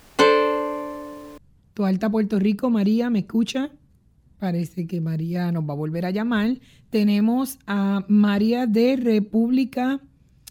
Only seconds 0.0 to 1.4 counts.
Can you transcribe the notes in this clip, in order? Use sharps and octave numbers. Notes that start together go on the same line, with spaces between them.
D4 A4 C5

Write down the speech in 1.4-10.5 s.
Toa Alta, Puerto Rico. María, ¿me escucha? Parece que María nos va a volver a llamar. Tenemos a María de República